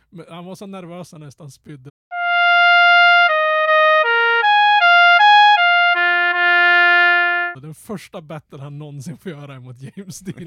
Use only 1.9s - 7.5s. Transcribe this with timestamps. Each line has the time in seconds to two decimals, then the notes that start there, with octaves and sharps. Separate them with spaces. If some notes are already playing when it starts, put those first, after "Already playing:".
2.13 F5
3.28 D#5
3.67 D#5
4.04 A#4
4.43 G#5
4.81 F5
5.19 G#5
5.57 F5
5.95 F4
6.33 F4